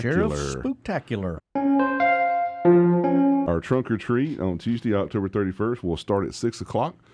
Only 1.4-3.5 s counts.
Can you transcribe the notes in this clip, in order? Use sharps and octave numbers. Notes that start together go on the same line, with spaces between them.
C#4
C5
F5
F3
C#4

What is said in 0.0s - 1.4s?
Sheriff Spooktacular.